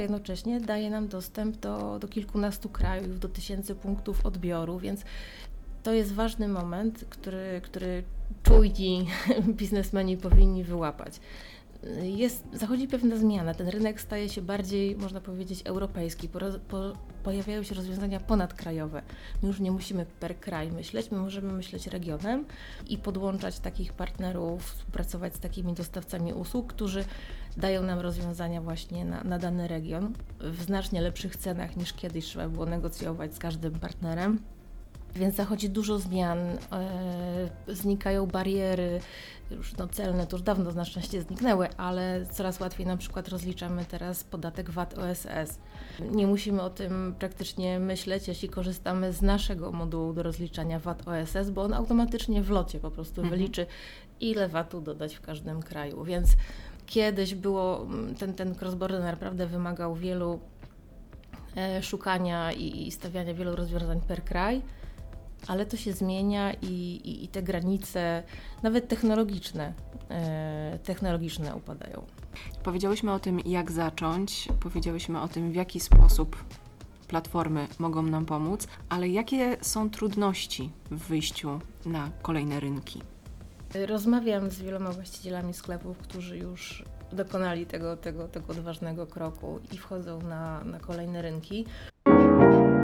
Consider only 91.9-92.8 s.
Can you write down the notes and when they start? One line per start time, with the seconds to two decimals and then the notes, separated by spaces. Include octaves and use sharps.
92.06 E2 D#3 G#3 C#4
92.38 C#3 G3 A#3 E4 A#4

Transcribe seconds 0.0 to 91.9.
jednocześnie daje nam dostęp do, do kilkunastu krajów, do tysięcy punktów odbioru, więc to jest ważny moment, który, który czujni biznesmeni powinni wyłapać jest, zachodzi pewna zmiana. Ten rynek staje się bardziej, można powiedzieć, europejski. Po, po, pojawiają się rozwiązania ponadkrajowe. My już nie musimy per kraj myśleć, my możemy myśleć regionem i podłączać takich partnerów, współpracować z takimi dostawcami usług, którzy dają nam rozwiązania właśnie na, na dany region w znacznie lepszych cenach niż kiedyś trzeba było negocjować z każdym partnerem. Więc zachodzi dużo zmian, e, znikają bariery, już no, celne to już dawno na szczęście zniknęły, ale coraz łatwiej na przykład rozliczamy teraz podatek VAT OSS. Nie musimy o tym praktycznie myśleć, jeśli korzystamy z naszego modułu do rozliczania VAT OSS, bo on automatycznie w locie po prostu mhm. wyliczy, ile VAT-u dodać w każdym kraju. Więc kiedyś było, ten, ten cross-border naprawdę wymagał wielu e, szukania i stawiania wielu rozwiązań per kraj ale to się zmienia i, i, i te granice, nawet technologiczne, e, technologiczne upadają. Powiedziałyśmy o tym, jak zacząć, powiedziałyśmy o tym, w jaki sposób platformy mogą nam pomóc, ale jakie są trudności w wyjściu na kolejne rynki? Rozmawiam z wieloma właścicielami sklepów, którzy już dokonali tego, tego, tego odważnego kroku i wchodzą na, na kolejne rynki.